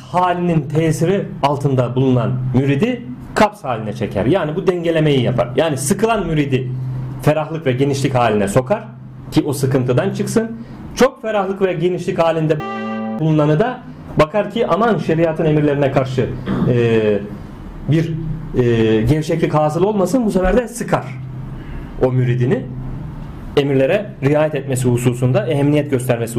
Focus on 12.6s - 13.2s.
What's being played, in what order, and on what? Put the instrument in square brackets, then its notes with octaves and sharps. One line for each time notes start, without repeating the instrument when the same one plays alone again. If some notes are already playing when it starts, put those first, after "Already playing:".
Already playing: [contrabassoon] A2 [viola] G4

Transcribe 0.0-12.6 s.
halinin tesiri altında bulunan müridi kaps haline çeker. Yani bu dengelemeyi yapar. Yani sıkılan müridi ferahlık ve genişlik haline sokar ki o sıkıntıdan çıksın. Çok ferahlık ve genişlik halinde